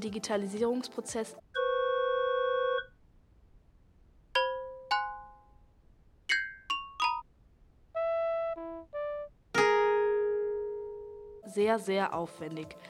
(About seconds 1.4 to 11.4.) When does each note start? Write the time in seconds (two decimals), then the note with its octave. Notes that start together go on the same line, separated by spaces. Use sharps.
1.55 B4 C5 C#6
4.35 C5 B5 G#6
4.91 G#5 C6 F#6
6.29 G6 G#6 A#6 C7 C#7 F#7
6.70 C#6 F7
7.00 A#5 B5 D#6
7.96 E5
8.56 E4
8.94 D5
9.54 G#4 A#4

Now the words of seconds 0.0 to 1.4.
Digitalisierungsprozess